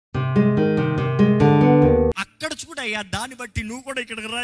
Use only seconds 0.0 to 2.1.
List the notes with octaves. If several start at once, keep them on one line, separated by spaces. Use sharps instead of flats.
C3
G#3
D#3
C3
C3
G#3
D3
B3
D#2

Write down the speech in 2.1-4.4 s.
అక్కడ చూడయ్యా దాన్ని బట్టి నువ్వు కూడా ఇక్కడికి రా